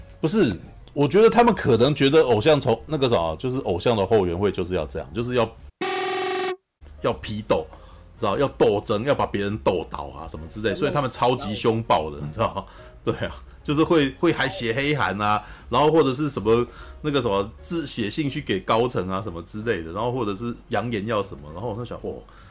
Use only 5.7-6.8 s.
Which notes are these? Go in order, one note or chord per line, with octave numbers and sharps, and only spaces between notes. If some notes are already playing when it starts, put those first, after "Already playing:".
F#4 G4